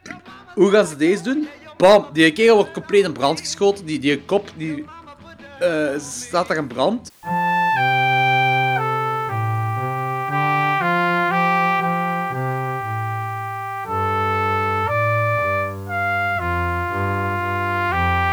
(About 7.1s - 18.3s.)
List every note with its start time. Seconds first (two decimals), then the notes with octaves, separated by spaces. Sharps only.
7.25 F3 A5
7.76 C3 G5
8.78 A4
9.28 A2 G4
9.80 C3
10.30 D3 G4
10.81 F3 F4
11.31 F3 G4
11.82 F3 G4
12.33 C3 G4
12.85 A2
13.86 G2 A4
14.87 A2 D5
15.39 G2
15.89 F5
16.39 F2 F4
16.91 G2
17.42 G2
17.92 F2 G4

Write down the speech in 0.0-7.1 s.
hoe gaan ze deze doen? Bam, die kerel wordt compleet in brand geschoten. Die, die kop, die eh, staat daar in brand.